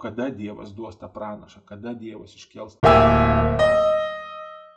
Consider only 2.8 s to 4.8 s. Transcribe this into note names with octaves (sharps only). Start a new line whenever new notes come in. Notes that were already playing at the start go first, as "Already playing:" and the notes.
D1 A#3 G4 E5 G#5 E6
D#5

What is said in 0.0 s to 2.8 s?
kada Dievas duos tą pranašą, kada Dievas iškels